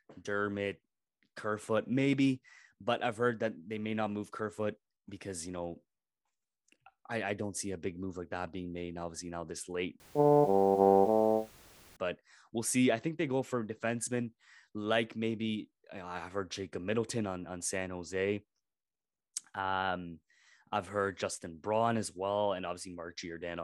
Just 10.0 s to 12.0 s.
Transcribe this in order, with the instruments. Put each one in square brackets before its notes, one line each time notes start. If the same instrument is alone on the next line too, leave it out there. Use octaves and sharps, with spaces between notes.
[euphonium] D3
G2
G2
A2